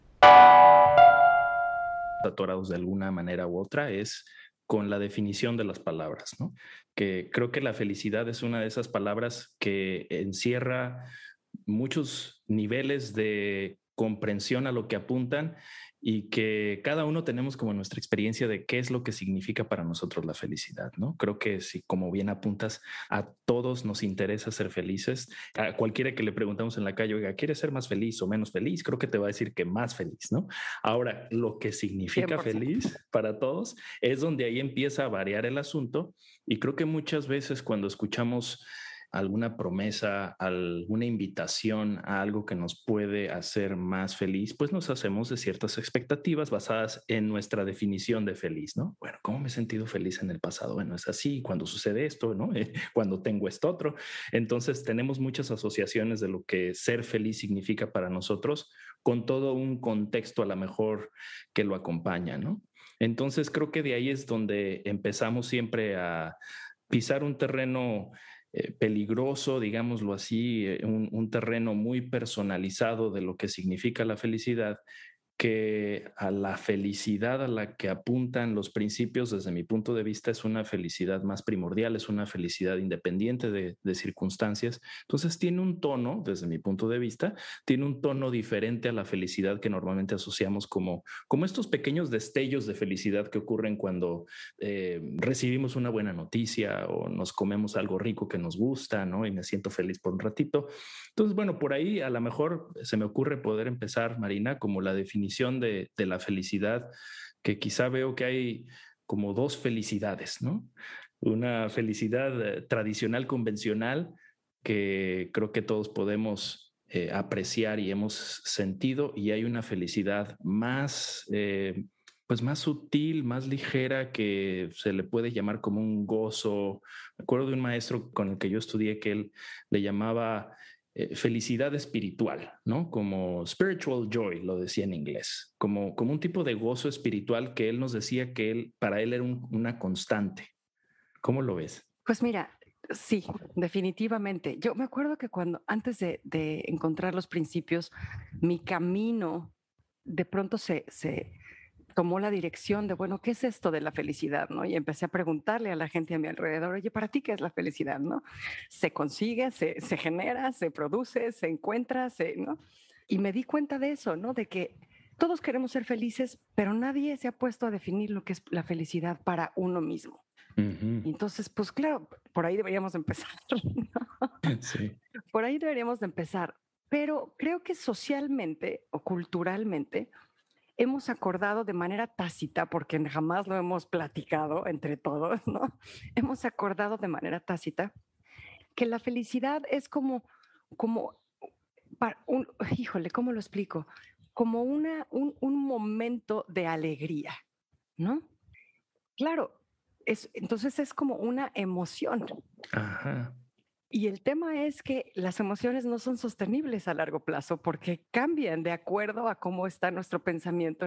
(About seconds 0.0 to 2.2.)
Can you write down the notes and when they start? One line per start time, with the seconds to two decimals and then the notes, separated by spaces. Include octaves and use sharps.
0.23 D5 F#5 G#5 B5
0.98 F5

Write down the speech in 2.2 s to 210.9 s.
atorados de alguna manera u otra es con la definición de las palabras, ¿no? Que creo que la felicidad es una de esas palabras que encierra muchos niveles de comprensión a lo que apuntan y que cada uno tenemos como nuestra experiencia de qué es lo que significa para nosotros la felicidad, ¿no? Creo que si como bien apuntas, a todos nos interesa ser felices. A cualquiera que le preguntamos en la calle, oiga, ¿quieres ser más feliz o menos feliz? Creo que te va a decir que más feliz, ¿no? Ahora, lo que significa feliz para todos es donde ahí empieza a variar el asunto y creo que muchas veces cuando escuchamos alguna promesa, alguna invitación a algo que nos puede hacer más feliz, pues nos hacemos de ciertas expectativas basadas en nuestra definición de feliz, ¿no? Bueno, ¿cómo me he sentido feliz en el pasado? Bueno, es así, cuando sucede esto, ¿no? cuando tengo esto otro. Entonces tenemos muchas asociaciones de lo que ser feliz significa para nosotros con todo un contexto a lo mejor que lo acompaña, ¿no? Entonces creo que de ahí es donde empezamos siempre a pisar un terreno eh, peligroso, digámoslo así, eh, un, terreno muy personalizado de lo que significa la felicidad que a la felicidad a la que apuntan los principios, desde mi punto de vista, es una felicidad más primordial, es una felicidad independiente de, circunstancias. Entonces tiene un tono, desde mi punto de vista, tiene un tono diferente a la felicidad que normalmente asociamos como, como estos pequeños destellos de felicidad que ocurren cuando eh, recibimos una buena noticia o nos comemos algo rico que nos gusta, ¿no? Y me siento feliz por un ratito. Entonces, bueno, por ahí a lo mejor se me ocurre poder empezar, Marina, como la definición de, la felicidad, que quizá veo que hay como dos felicidades, ¿no? Una felicidad eh, tradicional, convencional, que creo que todos podemos eh, apreciar y hemos sentido, y hay una felicidad más, eh, pues más sutil, más ligera, que se le puede llamar como un gozo. Me acuerdo de un maestro con el que yo estudié que él le llamaba eh, felicidad espiritual, ¿no? Como spiritual joy, lo decía en inglés, como, como un tipo de gozo espiritual que él nos decía que él, para él era una constante. ¿Cómo lo ves? Pues mira, sí, definitivamente. Yo me acuerdo que cuando, antes de, de encontrar los principios, mi camino de pronto se, se, tomó la dirección de, bueno, ¿qué es esto de la felicidad? ¿no? Y empecé a preguntarle a la gente a mi alrededor, oye, ¿para ti qué es la felicidad? ¿no? Se consigue, se, se genera, se produce, se encuentra, se, ¿no? Y me di cuenta de eso, ¿no? De que todos queremos ser felices, pero nadie se ha puesto a definir lo que es la felicidad para uno mismo. Entonces, pues claro, por ahí deberíamos empezar. Sí. Por ahí deberíamos de empezar. Pero creo que socialmente o culturalmente, hemos acordado de manera tácita, porque jamás lo hemos platicado entre todos, ¿no? Hemos acordado de manera tácita que la felicidad es como, como, híjole, ¿cómo lo explico? Como una, un, un momento de alegría, ¿no? Claro, es, entonces es como una emoción. Ajá. Y el tema es que las emociones no son sostenibles a largo plazo porque cambian de acuerdo a cómo está nuestro pensamiento